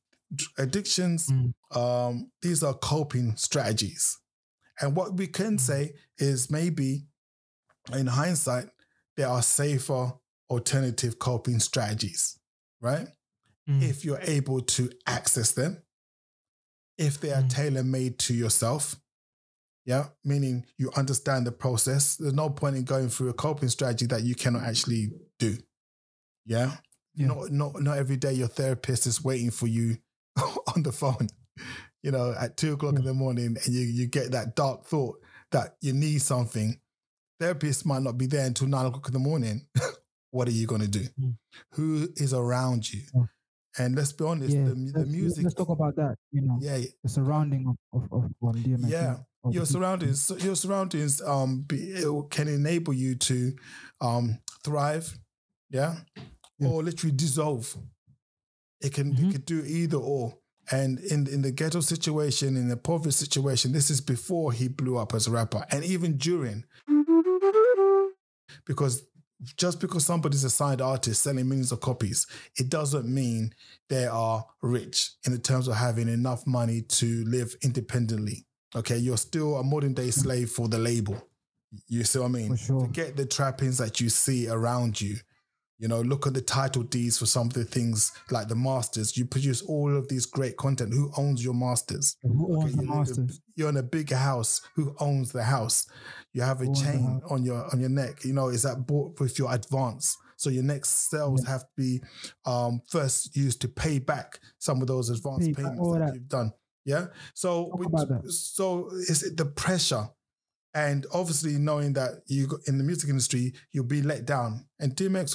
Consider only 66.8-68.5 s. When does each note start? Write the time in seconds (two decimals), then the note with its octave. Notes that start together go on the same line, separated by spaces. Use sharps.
66.89 D4
67.07 E4
67.25 F#4
67.41 G4
67.53 A4
67.65 B4
67.76 G4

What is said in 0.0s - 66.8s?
Addictions Mm. um these are coping strategies. And what we can say is maybe in hindsight there are safer alternative coping strategies right mm, if you're able to access them, if they are Mm. tailor made to yourself. Yeah, meaning you understand the process. There's no point in going through a coping strategy that you cannot actually do. Yeah. Yeah. Not, not, not every day your therapist is waiting for you on the phone, you know, at two o'clock in the morning and you, you get that dark thought that you need something. Therapist might not be there until nine o'clock in the morning. what are you going to do? Mm. Who is around you? Yeah. And let's be honest, yeah. the, the music, Let's talk about that. You know, yeah, the surrounding of of, of DMX. Yeah. of your surroundings, your surroundings, um, be, can enable you to, um, thrive, yeah, Yeah. or literally dissolve. It can, Mhm. it could do either or. And in in the ghetto situation, in the poverty situation, this is before he blew up as a rapper, and even during,